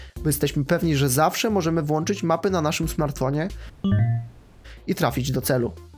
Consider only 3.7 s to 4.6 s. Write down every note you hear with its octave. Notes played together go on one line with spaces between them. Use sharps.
G3
G#2
A#2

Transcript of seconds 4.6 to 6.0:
i trafić do celu.